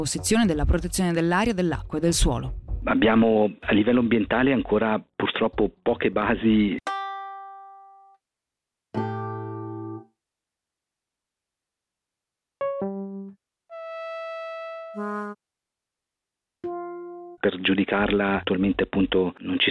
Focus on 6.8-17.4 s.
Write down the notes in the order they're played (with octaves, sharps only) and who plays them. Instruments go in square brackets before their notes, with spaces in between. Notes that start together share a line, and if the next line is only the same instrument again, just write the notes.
[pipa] G4
[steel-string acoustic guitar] A2 G4
[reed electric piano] C#5
G3
[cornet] E5
[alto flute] G#3
[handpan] F4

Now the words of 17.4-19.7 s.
per giudicarla, attualmente appunto non ci